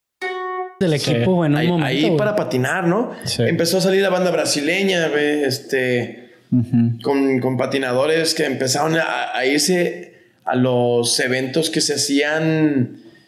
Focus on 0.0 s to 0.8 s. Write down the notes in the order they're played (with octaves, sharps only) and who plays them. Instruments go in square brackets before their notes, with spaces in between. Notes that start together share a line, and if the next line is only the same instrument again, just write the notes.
[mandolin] F#4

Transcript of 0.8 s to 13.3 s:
del equipo, en un momento. Ahí para patinar, ¿no? Empezó a salir la banda brasileña, este, con, patinadores que empezaron a, irse a los eventos que se hacían